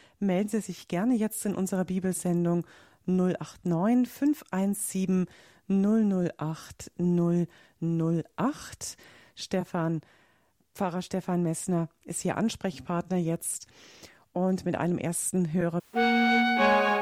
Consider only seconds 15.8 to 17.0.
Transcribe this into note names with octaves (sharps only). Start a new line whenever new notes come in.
A#3 F#5
G#3 C#5 G#5